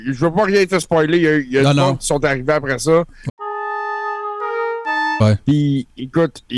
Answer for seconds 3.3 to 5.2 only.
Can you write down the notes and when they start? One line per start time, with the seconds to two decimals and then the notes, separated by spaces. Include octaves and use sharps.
3.41 G#4 A5
4.41 A#4
4.86 D#4 A5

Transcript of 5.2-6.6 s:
Puis, écoute,